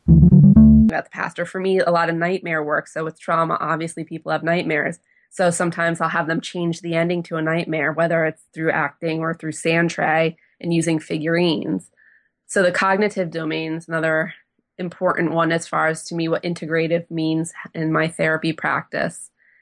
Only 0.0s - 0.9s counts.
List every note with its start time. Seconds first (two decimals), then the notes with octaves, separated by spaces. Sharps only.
0.08 D2 E3
0.22 F3
0.31 D3 F#3
0.43 G3
0.56 D2 A3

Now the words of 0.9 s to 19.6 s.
about the past or for me a lot of nightmare work so with trauma obviously people have nightmares so sometimes I'll have them change the ending to a nightmare, whether it's through acting or through sand tray and using figurines. So the cognitive domain's another important one as far as to me what integrative means in my therapy practice.